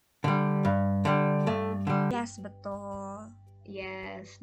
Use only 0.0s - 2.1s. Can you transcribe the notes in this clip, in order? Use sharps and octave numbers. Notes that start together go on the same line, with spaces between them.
D3 G3
G2
D3 G3
G2 A3
D3 G3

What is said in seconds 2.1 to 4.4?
Yes, betul. Yes.